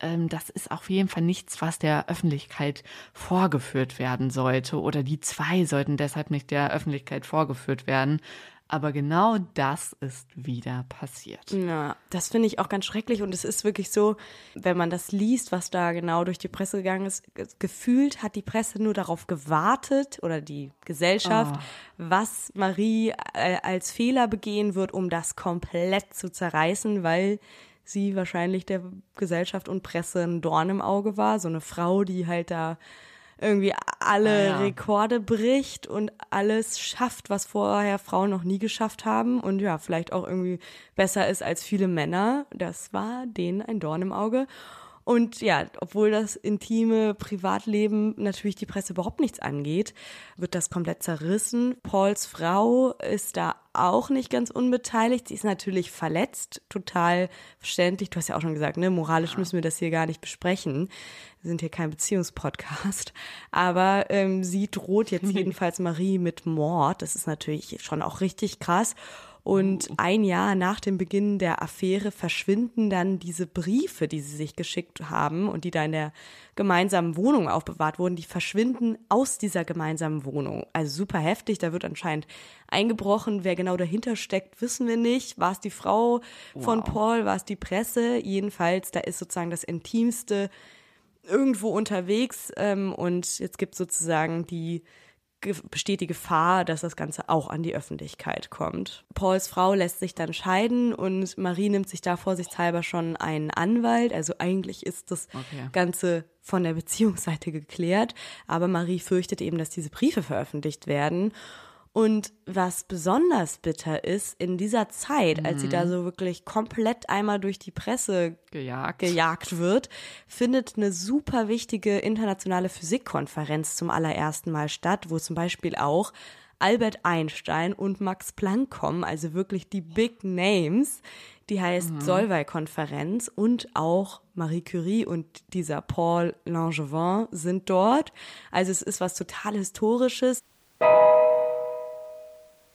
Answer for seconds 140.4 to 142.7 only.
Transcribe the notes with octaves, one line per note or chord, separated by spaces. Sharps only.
B4 D#5 E5 G#5 A#5 B5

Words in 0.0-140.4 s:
Ähm, das ist auf jeden Fall nichts, was der Öffentlichkeit vorgeführt werden sollte oder die zwei sollten deshalb nicht der Öffentlichkeit vorgeführt werden. Aber genau das ist wieder passiert. Ja, das finde ich auch ganz schrecklich. Und es ist wirklich so, wenn man das liest, was da genau durch die Presse gegangen ist, gefühlt hat die Presse nur darauf gewartet oder die Gesellschaft, oh. was Marie äh, als Fehler begehen wird, um das komplett zu zerreißen, weil sie wahrscheinlich der Gesellschaft und Presse ein Dorn im Auge war. So eine Frau, die halt da irgendwie alle ah, ja. Rekorde bricht und alles schafft, was vorher Frauen noch nie geschafft haben und ja, vielleicht auch irgendwie besser ist als viele Männer. Das war denen ein Dorn im Auge. Und ja, obwohl das intime Privatleben natürlich die Presse überhaupt nichts angeht, wird das komplett zerrissen. Pauls Frau ist da auch nicht ganz unbeteiligt. Sie ist natürlich verletzt, total verständlich. Du hast ja auch schon gesagt, ne, moralisch müssen wir das hier gar nicht besprechen. Wir sind hier kein Beziehungspodcast. Aber ähm, sie droht jetzt jedenfalls Marie mit Mord. Das ist natürlich schon auch richtig krass. Und oh. ein Jahr nach dem Beginn der Affäre verschwinden dann diese Briefe, die sie sich geschickt haben und die da in der gemeinsamen Wohnung aufbewahrt wurden, die verschwinden aus dieser gemeinsamen Wohnung. Also super heftig, da wird anscheinend eingebrochen. Wer genau dahinter steckt, wissen wir nicht. War es die Frau von wow. Paul, war es die Presse? Jedenfalls, da ist sozusagen das Intimste irgendwo unterwegs ähm, und jetzt gibt sozusagen die besteht die Gefahr, dass das Ganze auch an die Öffentlichkeit kommt. Pauls Frau lässt sich dann scheiden und Marie nimmt sich da vorsichtshalber schon einen Anwalt. Also eigentlich ist das okay. Ganze von der Beziehungsseite geklärt. Aber Marie fürchtet eben, dass diese Briefe veröffentlicht werden. Und was besonders bitter ist, in dieser Zeit, mhm. als sie da mhm. so wirklich komplett einmal durch die Presse gejagt. gejagt wird, findet eine super wichtige internationale Physikkonferenz zum allerersten Mal statt, wo zum Beispiel auch Albert Einstein und Max Planck kommen, also wirklich die Big Names. Die heißt mhm. Solvay-Konferenz und auch Marie Curie und dieser Paul Langevin sind dort. Also es ist was total Historisches.